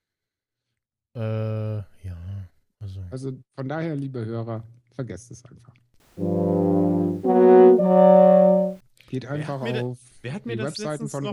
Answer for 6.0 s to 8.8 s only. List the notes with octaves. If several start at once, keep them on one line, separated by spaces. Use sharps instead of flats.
G2 F3
F#3 A#3 B3 F#4
F#3 D5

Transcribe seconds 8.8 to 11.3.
Geht einfach hat mir da- auf Wer hat mir die das Webseiten letztens von noch